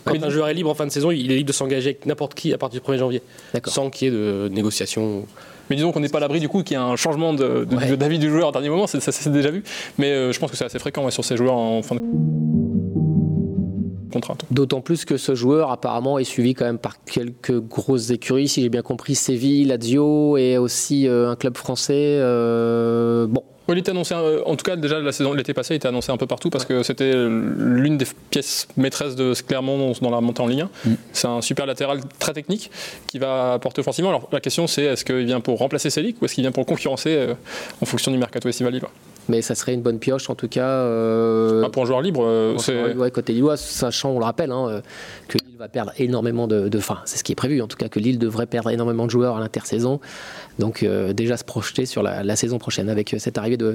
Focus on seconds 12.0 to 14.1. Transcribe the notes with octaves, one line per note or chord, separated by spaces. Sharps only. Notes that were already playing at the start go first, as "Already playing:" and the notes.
Already playing: A#3
D#3
A#3
G2
G2
D#3
G2
G2
G2
G2